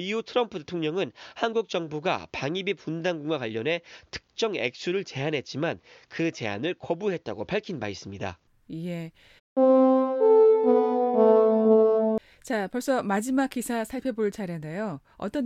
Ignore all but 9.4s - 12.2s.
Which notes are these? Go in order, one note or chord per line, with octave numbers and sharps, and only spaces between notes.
C4
A4
B3
A3
A3